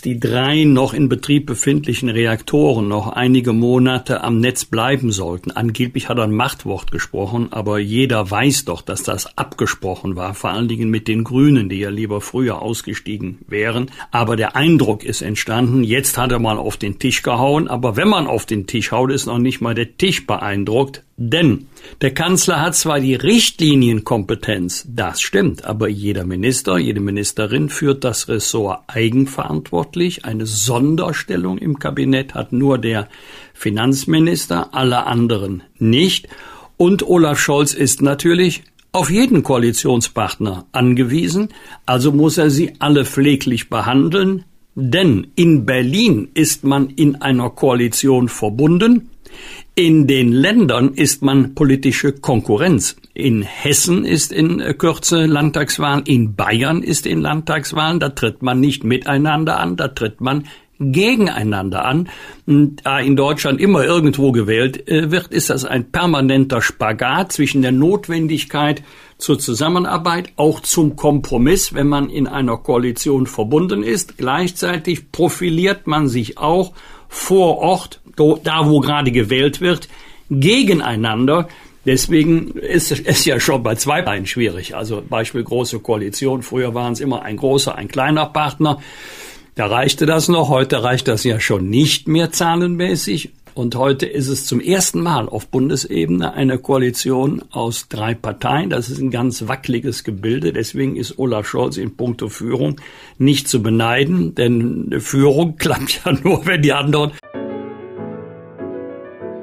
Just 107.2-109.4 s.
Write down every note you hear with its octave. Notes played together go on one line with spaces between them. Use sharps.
D5
B2 A3 C#4 C#5
G#4
G#4
F#4
A2 E3 B3 D4 G#4
A4
B2 F#3 C#4 E4 G#4
B4
C#5
D5
B2 F#3 A3 E4 B4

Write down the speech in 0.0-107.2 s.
die drei noch in Betrieb befindlichen Reaktoren noch einige Monate am Netz bleiben sollten. Angeblich hat er ein Machtwort gesprochen, aber jeder weiß doch, dass das abgesprochen war, vor allen Dingen mit den Grünen, die ja lieber früher ausgestiegen wären. Aber der Eindruck ist entstanden, jetzt hat er mal auf den Tisch gehauen, aber wenn man auf den Tisch haut, ist noch nicht mal der Tisch beeindruckt, denn der Kanzler hat zwar die Richtlinienkompetenz, das stimmt, aber jeder Minister, jede Ministerin führt das Ressort eigenverantwortlich. Eine Sonderstellung im Kabinett hat nur der Finanzminister, alle anderen nicht. Und Olaf Scholz ist natürlich auf jeden Koalitionspartner angewiesen, also muss er sie alle pfleglich behandeln, denn in Berlin ist man in einer Koalition verbunden, in den Ländern ist man politische Konkurrenz. In Hessen ist in Kürze Landtagswahlen, in Bayern ist in Landtagswahlen, da tritt man nicht miteinander an, da tritt man gegeneinander an. Da in Deutschland immer irgendwo gewählt äh, wird, ist das ein permanenter Spagat zwischen der Notwendigkeit zur Zusammenarbeit, auch zum Kompromiss, wenn man in einer Koalition verbunden ist. Gleichzeitig profiliert man sich auch vor Ort, da wo gerade gewählt wird, gegeneinander. Deswegen ist es ja schon bei zwei Beinen schwierig. Also Beispiel große Koalition. Früher waren es immer ein großer, ein kleiner Partner. Da reichte das noch. Heute reicht das ja schon nicht mehr zahlenmäßig. Und heute ist es zum ersten Mal auf Bundesebene eine Koalition aus drei Parteien. Das ist ein ganz wackeliges Gebilde. Deswegen ist Olaf Scholz in puncto Führung nicht zu beneiden, denn Führung klappt ja nur, wenn die anderen